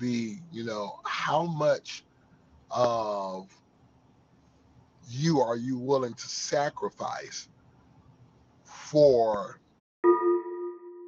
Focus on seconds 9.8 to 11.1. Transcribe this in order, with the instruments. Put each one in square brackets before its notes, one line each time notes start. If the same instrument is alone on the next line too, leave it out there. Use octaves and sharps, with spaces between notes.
[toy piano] F4 A4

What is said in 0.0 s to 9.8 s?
be, you know, how much of you are you willing to sacrifice for